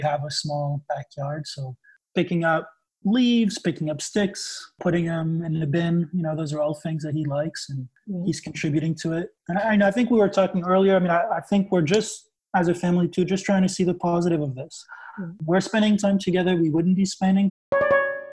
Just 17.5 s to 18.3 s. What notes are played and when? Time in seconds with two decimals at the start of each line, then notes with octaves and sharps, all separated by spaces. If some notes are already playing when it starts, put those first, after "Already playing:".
17.72 C#5
17.81 D5
17.91 C#5